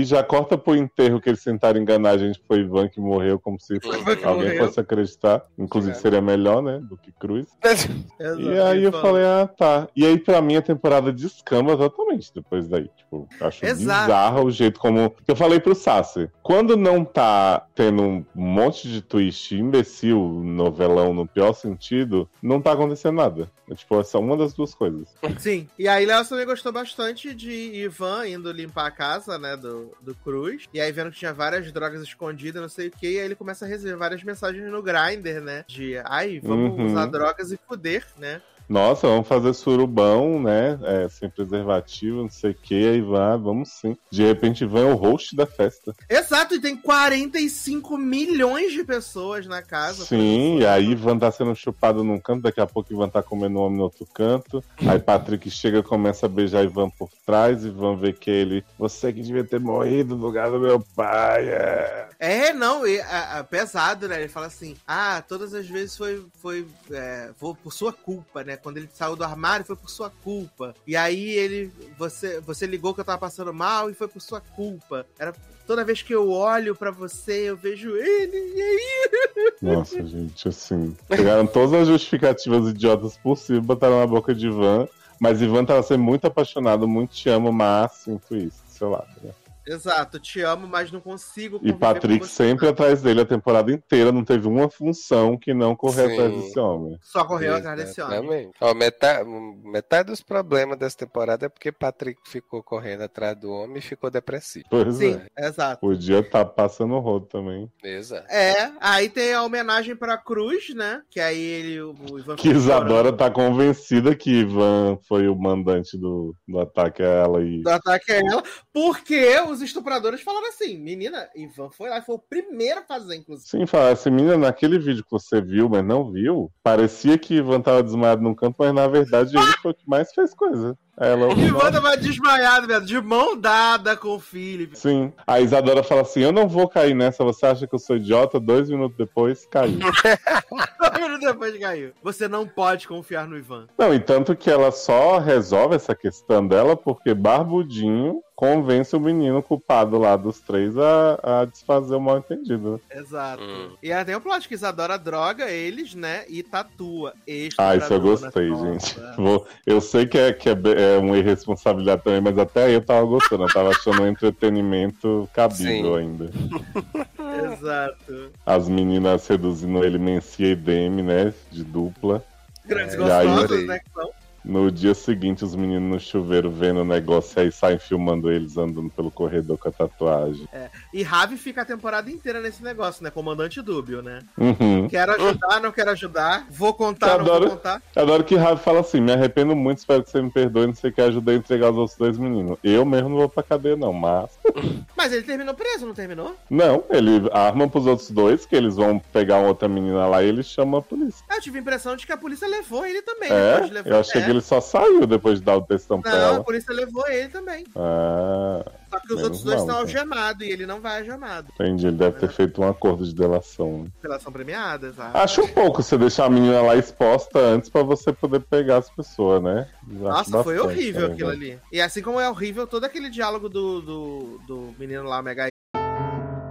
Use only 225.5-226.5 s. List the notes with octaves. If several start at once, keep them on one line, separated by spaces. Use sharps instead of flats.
F1 A4
C#3
F1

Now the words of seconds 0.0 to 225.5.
já corta pro enterro que eles tentaram enganar a gente foi Ivan que morreu, como se alguém morreu. fosse acreditar. Inclusive É. seria melhor, né, do que Cruz. Exato. E aí eu falei, ah, tá. E aí pra mim a temporada descamba totalmente depois daí. Tipo, acho Exato. bizarro o jeito como. Eu falei pro Sassi, quando não tá tendo um monte de twist imbecil, novelão no pior sentido, não tá acontecendo nada. É, tipo, essa é uma das duas coisas. Sim. E aí Léo também gostou bastante de Ivan indo limpar a casa, né, do, do Cruz. E aí vendo que tinha várias drogas escondidas, não sei o que. E aí ele começa a receber várias mensagens no Grindr, né? De, ai, vamos Uhum. usar drogas e fuder, né? Nossa, vamos fazer surubão, né? É, sem preservativo, não sei o que, aí vai, vamos sim. De repente vem o host da festa. Exato, e tem 45 milhões de pessoas na casa. Sim, e aí Ivan tá sendo chupado num canto, daqui a pouco Ivan tá comendo homem no outro canto. Aí Patrick chega e começa a beijar Ivan por trás, Ivan vê que ele. Você que devia ter morrido no lugar do meu pai. É. É, não, e, a- a- pesado, né? Ele fala assim: ah, todas as vezes foi, foi, é, foi por sua culpa, né? Quando ele saiu do armário foi por sua culpa. E aí ele, você, você ligou que eu tava passando mal e foi por sua culpa. Era toda vez que eu olho pra você, eu vejo ele, e aí? Nossa, gente, assim. Pegaram todas as justificativas idiotas possíveis, botaram na boca de Ivan. Mas Ivan tava sendo muito apaixonado, muito te amo, mas sinto isso seu lado, né? Exato, te amo, mas não consigo. E Patrick com você. sempre atrás dele a temporada inteira, não teve uma função que não correr Sim. atrás desse homem. Só correu atrás desse homem. Ó, metade, metade dos problemas dessa temporada é porque Patrick ficou correndo atrás do homem e ficou depressivo. Pois Sim, é. exato. Podia estar passando o rodo também. Exato. É, aí tem a homenagem pra Cruz, né? Que aí ele, o o Ivan Que Isadora tá convencida que Ivan foi o mandante do, do ataque a ela e. do ataque a ela, porque os estupradores falaram assim: menina, Ivan foi lá e foi o primeiro a fazer, inclusive. Sim, fala assim, menina, naquele vídeo que você viu, mas não viu, parecia que Ivan tava desmaiado num canto, mas na verdade ele foi o que mais fez coisa. Ela, O Ivan tava desmaiado, velho, de mão dada com o Felipe. Sim. A Isadora fala assim: Eu não vou cair nessa, você acha que eu sou idiota? Dois minutos depois, caiu. Depois caiu. Você não pode confiar no Ivan. não, e tanto que ela só resolve essa questão dela porque Barbudinho convence o menino culpado lá dos três a, a desfazer o mal entendido. Exato. Hum. E aí tem o plot que Isadora droga eles, né? E tatua. Ah, isso eu gostei, gente. Vou- eu sei que, é, que é, é uma irresponsabilidade também, mas até aí eu tava gostando. Eu tava achando um entretenimento cabível Sim. ainda. Exato. As meninas seduzindo ele Mencia e Demi, né? De dupla. Grandes É, e aí- gostosas, né? Que são. No dia seguinte, os meninos no chuveiro vendo o negócio aí saem filmando eles andando pelo corredor com a tatuagem. E Ravi fica a temporada inteira nesse negócio, né? Comandante dúbio, né? Uhum. Quero ajudar, não quero ajudar. Vou contar, Eu não adoro. vou contar. Eu adoro que Ravi fala assim: me arrependo muito, espero que você me perdoe, não sei o que, ajudei a entregar os outros dois meninos. Eu mesmo não vou pra cadeia, não, mas. Mas ele terminou preso, não terminou? Não, ele arma pros outros dois, que eles vão pegar uma outra menina lá e ele chama a polícia. Eu tive a impressão de que a polícia levou ele também. É, eu achei é. que ele só saiu depois de dar o textão pra Não, a ela. polícia levou ele também. Ah, Só que os outros dois estão então. algemados e ele não vai algemado. entendi. Ele deve ter feito um acordo de delação. né? Elas são premiadas, tá? Acho um pouco você deixar a menina lá exposta antes pra você poder pegar as pessoas, né? Acho Nossa, foi bastante, horrível né, aquilo ali. E assim como é horrível todo aquele diálogo do, do, do menino lá, o Mega